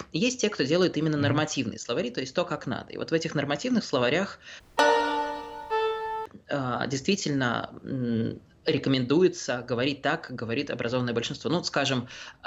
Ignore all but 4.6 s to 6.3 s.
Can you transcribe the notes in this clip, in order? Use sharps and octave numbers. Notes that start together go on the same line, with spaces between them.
D4 A#4
A4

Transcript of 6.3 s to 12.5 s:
э, действительно рекомендуется говорить так, как говорит образованное большинство. Ну, скажем,